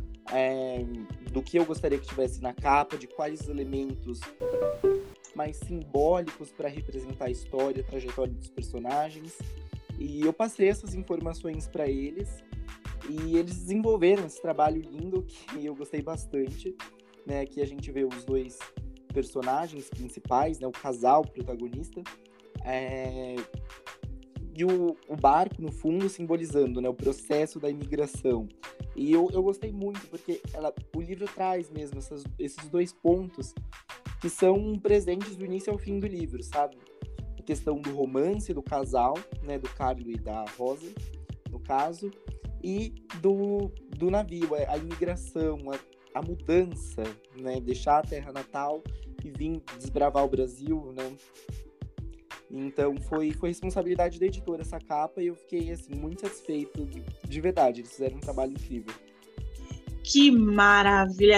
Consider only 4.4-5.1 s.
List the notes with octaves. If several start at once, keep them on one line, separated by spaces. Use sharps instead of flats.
B4
B4
D5
G4